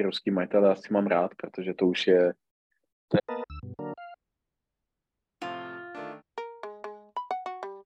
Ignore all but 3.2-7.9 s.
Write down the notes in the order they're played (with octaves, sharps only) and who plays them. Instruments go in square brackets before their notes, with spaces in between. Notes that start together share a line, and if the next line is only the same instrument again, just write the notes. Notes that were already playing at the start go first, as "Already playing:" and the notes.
[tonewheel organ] A#3 B3 A#4 B4 D#5 A5
D2 E6
G2 B2
D3 F#3 A#3 D4 A#4
F5
[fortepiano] A2 C3 F3 [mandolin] F4
[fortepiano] D#3 A3 D4
[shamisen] A#4
G#3
G#3
B5
F#5
F#4
G3